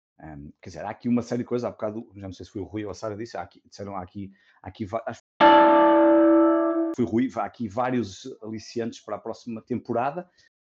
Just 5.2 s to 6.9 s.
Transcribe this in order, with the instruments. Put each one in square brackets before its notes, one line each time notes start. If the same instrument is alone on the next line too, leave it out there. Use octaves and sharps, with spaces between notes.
[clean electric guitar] E4 C#5 D5 F5 A5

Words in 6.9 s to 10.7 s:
que foi o Rui, há aqui vários aliciantes para a próxima temporada.